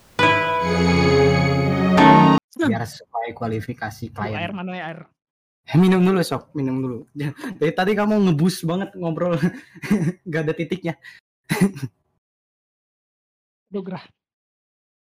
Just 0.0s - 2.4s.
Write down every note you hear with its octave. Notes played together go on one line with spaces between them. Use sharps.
E4 B4
F2 G#4 C#7
C#3
F#3 D#5
D#3 A3 C#4 A4 A#5